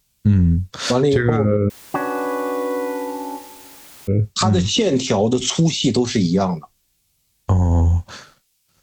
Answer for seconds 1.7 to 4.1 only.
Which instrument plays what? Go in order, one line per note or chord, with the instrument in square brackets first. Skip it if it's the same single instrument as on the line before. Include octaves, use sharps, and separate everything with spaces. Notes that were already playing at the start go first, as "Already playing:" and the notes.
[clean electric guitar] C#4 D4 F#4 [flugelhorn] B4